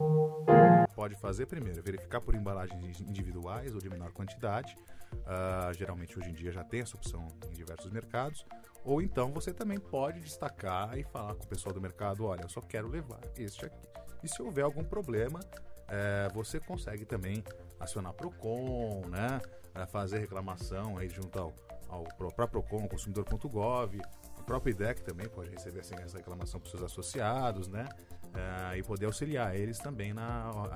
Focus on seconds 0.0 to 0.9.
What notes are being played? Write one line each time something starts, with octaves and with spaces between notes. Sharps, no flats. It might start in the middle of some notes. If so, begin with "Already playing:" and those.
Already playing: D#3
A#2 D#3 G#3 F4 G#4
F3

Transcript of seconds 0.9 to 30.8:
pode fazer primeiro é verificar por embalagens individuais ou de menor quantidade. Uh, geralmente hoje em dia já tem essa opção em diversos mercados. Ou então você também pode destacar e falar com o pessoal do mercado: olha, eu só quero levar este aqui. E se houver algum problema, é, você consegue também acionar Procon, né? É, fazer reclamação aí junto ao, ao próprio Procon, consumidor.gov, o próprio IDEC também pode receber assim, essa reclamação para seus associados, né? É, e poder auxiliar eles também na, a